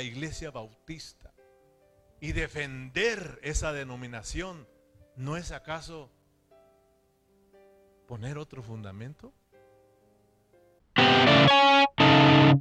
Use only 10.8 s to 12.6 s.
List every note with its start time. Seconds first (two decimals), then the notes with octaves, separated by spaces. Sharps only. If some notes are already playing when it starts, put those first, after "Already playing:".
10.98 B3 C4 G4
11.27 C#3 E3 A3 D5
11.47 C#5 G#5
12.00 C#3 D#4 A4